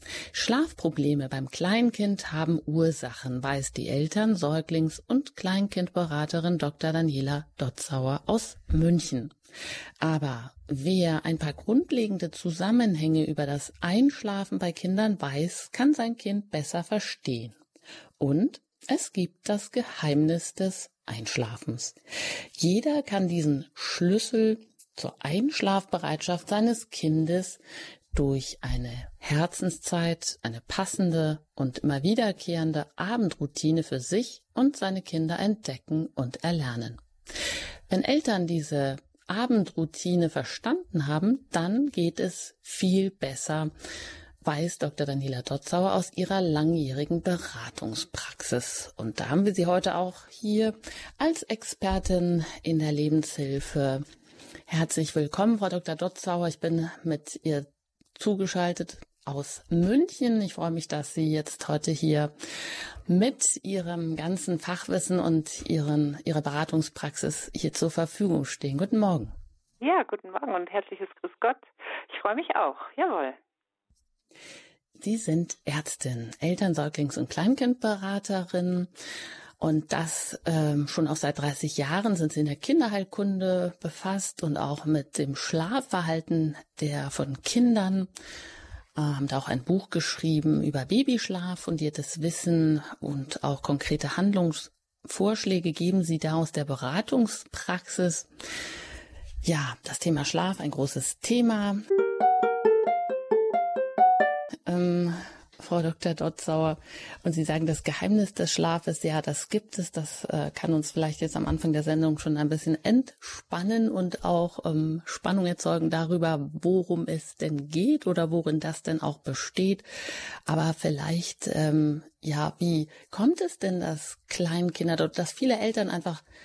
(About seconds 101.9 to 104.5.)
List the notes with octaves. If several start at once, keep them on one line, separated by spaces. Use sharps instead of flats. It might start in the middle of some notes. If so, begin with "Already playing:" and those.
Already playing: G4
A#4
F#5
A#4
A4
F5
C5
A4
F5
C5
F#5
D5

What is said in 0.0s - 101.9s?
Schlafprobleme beim Kleinkind haben Ursachen, weiß die Eltern-, Säuglings- und Kleinkindberaterin Dr. Daniela Dotzauer aus München. Aber wer ein paar grundlegende Zusammenhänge über das Einschlafen bei Kindern weiß, kann sein Kind besser verstehen. Und es gibt das Geheimnis des Einschlafens. Jeder kann diesen Schlüssel zur Einschlafbereitschaft seines Kindes durch eine Herzenszeit, eine passende und immer wiederkehrende Abendroutine für sich und seine Kinder entdecken und erlernen. Wenn Eltern diese Abendroutine verstanden haben, dann geht es viel besser, weiß Dr. Daniela Dotzauer aus ihrer langjährigen Beratungspraxis. Und da haben wir sie heute auch hier als Expertin in der Lebenshilfe. Herzlich willkommen, Frau Dr. Dotzauer. Ich bin mit ihr zugeschaltet aus München. Ich freue mich, dass Sie jetzt heute hier mit Ihrem ganzen Fachwissen und Ihren, Ihrer Beratungspraxis hier zur Verfügung stehen. Guten Morgen. Ja, guten Morgen und herzliches Grüß Gott. Ich freue mich auch. Jawohl. Sie sind Ärztin, Eltern-, Säuglings- und Kleinkindberaterin. Und das ähm, schon auch seit 30 Jahren sind sie in der Kinderheilkunde befasst und auch mit dem Schlafverhalten der von Kindern. Äh, haben da auch ein Buch geschrieben über Babyschlaf, fundiertes Wissen und auch konkrete Handlungsvorschläge geben sie da aus der Beratungspraxis. Ja, das Thema Schlaf, ein großes Thema.